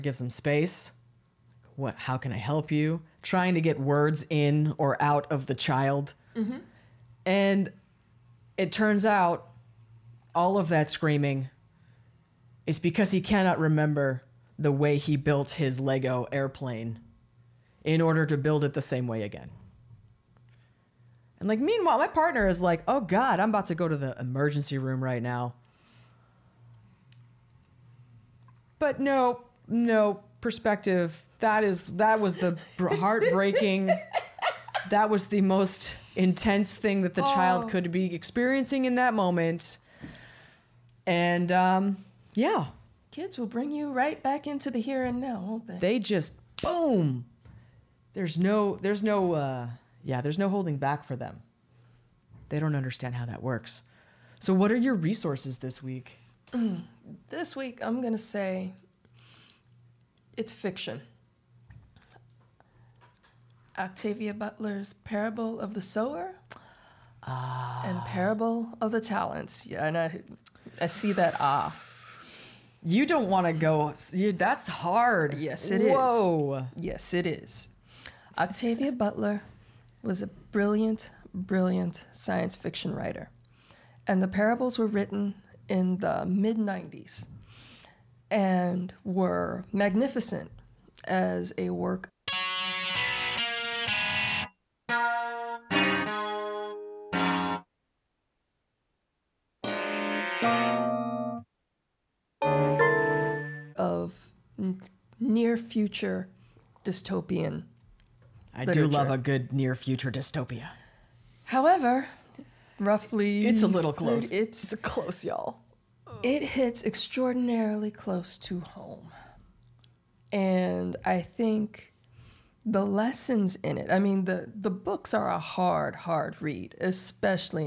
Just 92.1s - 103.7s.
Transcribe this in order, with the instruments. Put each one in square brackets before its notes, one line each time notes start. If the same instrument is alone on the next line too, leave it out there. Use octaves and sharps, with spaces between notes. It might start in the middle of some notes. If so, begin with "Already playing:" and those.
[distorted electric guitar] F#4 C#5
F#3 B3
A#3
G#3 B3
[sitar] A#3
F#2 C3 D#4
G#3
F2 G#2
[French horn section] F3 F#3 [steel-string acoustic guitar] G#3 D4
[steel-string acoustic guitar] B2 D#5 [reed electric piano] A#3 F5 D6
[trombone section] D#2 D4 G#4 [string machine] D3 [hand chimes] C#5 A5
[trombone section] C2 E4 A4 [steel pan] A#4 C6 [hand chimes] A6